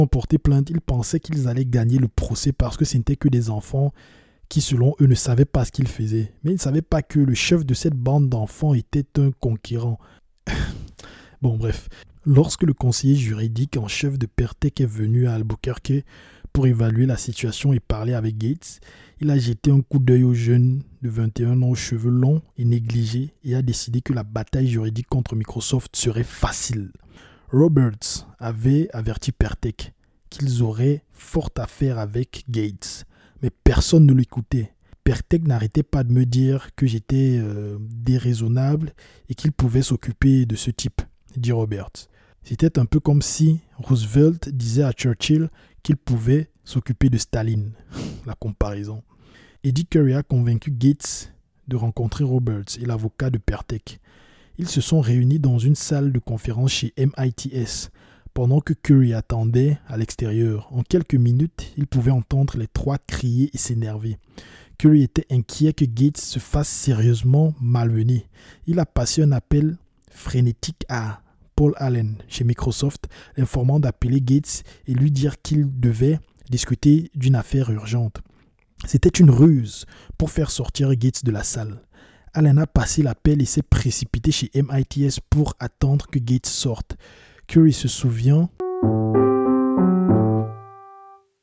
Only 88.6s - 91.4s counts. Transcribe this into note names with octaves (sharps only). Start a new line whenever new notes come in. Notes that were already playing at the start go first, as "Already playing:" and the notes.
Already playing: F#4
A2
C4 G4
C4
F#3
A2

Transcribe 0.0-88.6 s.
ont porté plainte, ils pensaient qu'ils allaient gagner le procès parce que ce n'était que des enfants qui, selon eux, ne savaient pas ce qu'ils faisaient. Mais ils ne savaient pas que le chef de cette bande d'enfants était un conquérant. bon, bref. Lorsque le conseiller juridique en chef de Pertec est venu à Albuquerque pour évaluer la situation et parler avec Gates, il a jeté un coup d'œil au jeune de 21 ans aux cheveux longs et négligés et a décidé que la bataille juridique contre Microsoft serait facile. Roberts avait averti Pertec qu'ils auraient fort affaire avec Gates mais personne ne l'écoutait. Pertec n'arrêtait pas de me dire que j'étais euh, déraisonnable et qu'il pouvait s'occuper de ce type, dit Roberts. C'était un peu comme si Roosevelt disait à Churchill qu'il pouvait s'occuper de Staline. La comparaison. Eddie Curry a convaincu Gates de rencontrer Roberts et l'avocat de Pertec. Ils se sont réunis dans une salle de conférence chez MITS pendant que Curry attendait à l'extérieur, en quelques minutes, il pouvait entendre les trois crier et s'énerver. Curry était inquiet que Gates se fasse sérieusement malmener. Il a passé un appel frénétique à Paul Allen chez Microsoft, informant d'appeler Gates et lui dire qu'il devait discuter d'une affaire urgente. C'était une ruse pour faire sortir Gates de la salle. Allen a passé l'appel et s'est précipité chez MITS pour attendre que Gates sorte. Curry se souvient